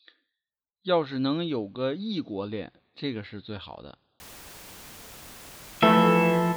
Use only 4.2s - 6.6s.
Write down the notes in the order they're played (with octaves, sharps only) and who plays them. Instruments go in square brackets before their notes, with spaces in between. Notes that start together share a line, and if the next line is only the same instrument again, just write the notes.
[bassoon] E3 [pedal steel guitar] F3 A4 E5 [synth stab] A3